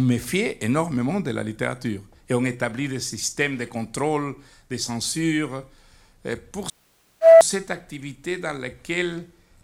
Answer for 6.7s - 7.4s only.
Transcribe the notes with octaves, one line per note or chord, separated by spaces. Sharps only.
E5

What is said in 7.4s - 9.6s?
cette activité dans laquelle